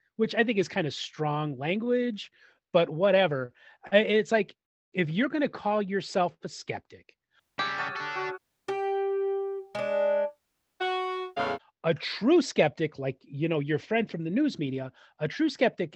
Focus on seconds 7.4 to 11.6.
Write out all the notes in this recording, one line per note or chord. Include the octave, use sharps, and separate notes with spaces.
C#3 G3 G4 E6 G#6
C#5 F#5 A5 D#6 F6 D#7
D4 A4 F#6
F#4
G4
G#3 D4
F#4
E2 A2 C#3 G#3 F5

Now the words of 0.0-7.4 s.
which I think is kind of strong language, but whatever. It's like if you're going to call yourself a skeptic,